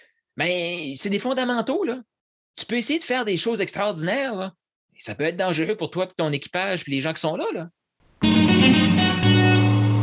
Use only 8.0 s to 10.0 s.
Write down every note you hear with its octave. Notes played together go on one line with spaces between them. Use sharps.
G2 F#3 A3 D#4
D#4
F#4
C4
D#4
F#4
A2 G3 D4 F#4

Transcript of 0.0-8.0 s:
Mais c'est des fondamentaux, là. Tu peux essayer de faire des choses extraordinaires, là. ça peut être dangereux pour toi, et ton équipage, puis les gens qui sont là, là.